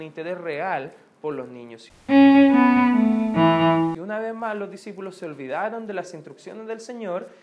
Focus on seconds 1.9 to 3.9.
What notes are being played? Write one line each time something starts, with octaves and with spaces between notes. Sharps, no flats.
C#4
B3
A3
E3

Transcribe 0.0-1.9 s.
interés real por los niños.